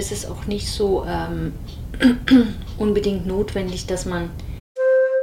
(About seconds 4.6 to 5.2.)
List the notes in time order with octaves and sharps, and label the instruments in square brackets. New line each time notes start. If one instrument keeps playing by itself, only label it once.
[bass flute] C5